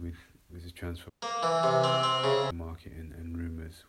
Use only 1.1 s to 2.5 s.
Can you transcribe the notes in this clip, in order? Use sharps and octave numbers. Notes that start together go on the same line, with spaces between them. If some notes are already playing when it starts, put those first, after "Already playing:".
A#3
E3
C3
C4
C4
C#3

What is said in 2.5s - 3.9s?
market and, and rumours.